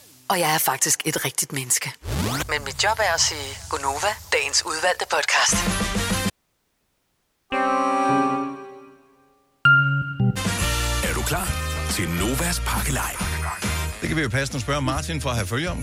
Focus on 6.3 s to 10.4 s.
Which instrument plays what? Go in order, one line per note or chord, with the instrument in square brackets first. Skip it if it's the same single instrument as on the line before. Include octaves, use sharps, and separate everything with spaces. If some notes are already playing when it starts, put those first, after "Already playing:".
[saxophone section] G3 C#4 [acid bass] C4 [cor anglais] G4
[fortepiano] C#3
[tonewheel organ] C#3 [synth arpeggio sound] F6
[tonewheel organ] B2 G3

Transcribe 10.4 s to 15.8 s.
Er du klar til Novas pakkelej? Det kan vi jo passende spørge Martin fra at have følge om.